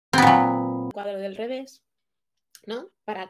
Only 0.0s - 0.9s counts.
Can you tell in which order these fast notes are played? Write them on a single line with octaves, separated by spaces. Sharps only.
C4 B3 A#2 F#3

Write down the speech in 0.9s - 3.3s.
cuadro del revés. ¿no? Para